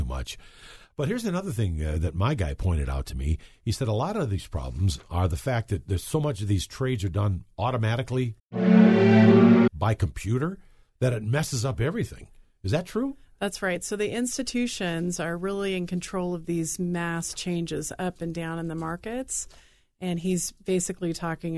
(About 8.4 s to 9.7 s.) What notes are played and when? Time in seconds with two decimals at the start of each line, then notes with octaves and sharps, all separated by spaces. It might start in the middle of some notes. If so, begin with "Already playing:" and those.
8.51 A#2 F#3 A3
8.83 A2 A3 G4
9.17 A#2 F#3 A#3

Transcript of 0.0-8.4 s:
much. But here's another thing uh, that my guy pointed out to me. He said a lot of these problems are the fact that there's so much of these trades are done automatically